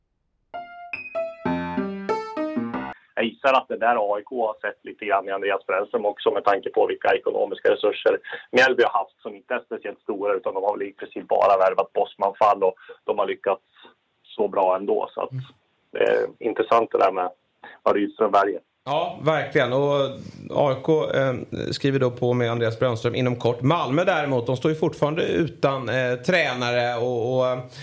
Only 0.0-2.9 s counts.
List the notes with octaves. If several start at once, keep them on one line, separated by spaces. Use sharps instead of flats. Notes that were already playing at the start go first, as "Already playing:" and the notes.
F5
D#7
E5
F2
G3
A4
D#4
A#2
C2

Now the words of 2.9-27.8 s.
jag gissar att det där AIK har sett lite grann i Andreas Brännström också med tanke på vilka ekonomiska resurser Mjällby har haft som inte är speciellt stora utan de har väl i princip bara värvat Bosman-fall och de har lyckats så bra ändå. Så att det är intressant det där med vad Rydström väljer. Ja, verkligen. Och AIK eh, skriver då på med Andreas Brännström inom kort. Malmö däremot, de står ju fortfarande utan eh, tränare och, och eh,